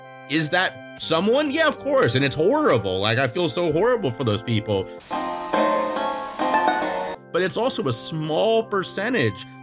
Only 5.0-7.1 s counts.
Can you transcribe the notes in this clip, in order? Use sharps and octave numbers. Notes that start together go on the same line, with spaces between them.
F3 C4 D#4
F#3 A3 D#4 C5
A3 C#4
F3 C4 D#4
A5
F#5
D#3 F#3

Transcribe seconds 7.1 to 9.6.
But it's also a small percentage.